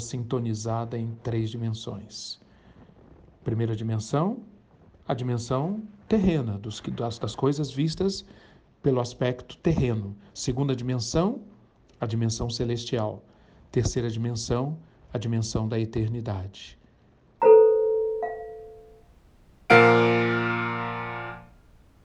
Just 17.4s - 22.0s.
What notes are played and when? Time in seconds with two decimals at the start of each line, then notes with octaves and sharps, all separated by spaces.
17.42 A4 B4 C5 A#5
18.23 F5
19.70 A#2 F3 A#3 F5 F#5 D7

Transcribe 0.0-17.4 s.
sintonizada em três dimensões. Primeira dimensão, a dimensão terrena, dos, das, das coisas vistas pelo aspecto terreno. Segunda dimensão, a dimensão celestial. Terceira dimensão, a dimensão da eternidade.